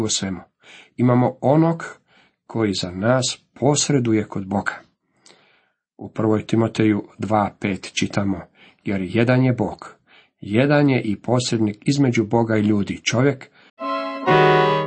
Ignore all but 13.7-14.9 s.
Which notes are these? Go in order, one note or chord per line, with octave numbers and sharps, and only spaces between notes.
C#4 E5 C6
D#3 G3 F#4 G#4 C#5 B5